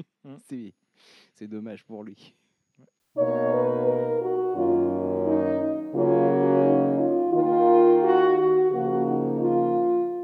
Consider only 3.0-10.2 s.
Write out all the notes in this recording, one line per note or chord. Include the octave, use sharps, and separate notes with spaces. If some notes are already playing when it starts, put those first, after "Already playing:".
B2 A#3 D#4 C#5
B4
A#4
F#4
F#2 D#3 A#3 C#4 F4
D#4
C#3 F#3 A#3 C#4 F4
F#4
D#4
F4
D#3 A#3 D#4 F4
F#4
F#4
C#3 F3 A#3 F#4
D#4
F4